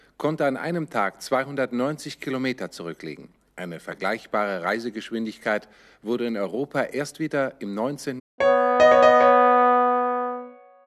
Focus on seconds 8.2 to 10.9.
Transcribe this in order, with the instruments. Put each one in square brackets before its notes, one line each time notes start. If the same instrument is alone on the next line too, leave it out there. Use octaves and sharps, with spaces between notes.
[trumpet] B3 [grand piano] C#5
[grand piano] D#5
C#5
D#5
C#5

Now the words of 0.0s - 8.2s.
konnte an einem Tag 290 Kilometer zurücklegen. Eine vergleichbare Reisegeschwindigkeit wurde in Europa erst wieder im 19.